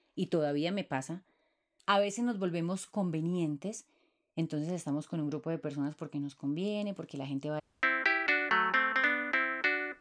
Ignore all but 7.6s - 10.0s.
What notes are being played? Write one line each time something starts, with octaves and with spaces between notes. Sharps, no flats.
C4 E4
E4 G4
D4 F#4
F#3 A3
A3 C4
C4
B3 D4
C4 E4
D4 F#4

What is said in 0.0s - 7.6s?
y todavía me pasa, a veces nos volvemos convenientes entonces estamos con un grupo de personas porque nos conviene, porque la gente va a